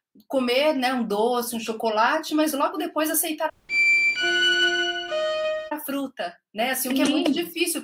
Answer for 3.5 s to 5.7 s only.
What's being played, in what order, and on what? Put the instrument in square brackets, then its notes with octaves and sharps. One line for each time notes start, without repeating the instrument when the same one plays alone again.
[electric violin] D7
F4 F#6
D#5